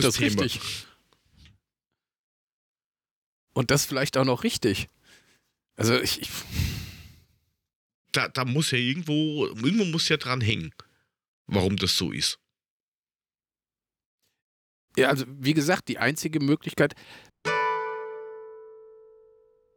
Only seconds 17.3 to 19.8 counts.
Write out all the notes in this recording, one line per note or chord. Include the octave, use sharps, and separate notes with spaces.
A4 B4 D5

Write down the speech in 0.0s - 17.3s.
Das ist richtig. Und das vielleicht auch noch richtig. Also ich. ich da, da muss ja irgendwo, irgendwo muss ja dran hängen, warum das so ist. Ja, also wie gesagt, die einzige Möglichkeit,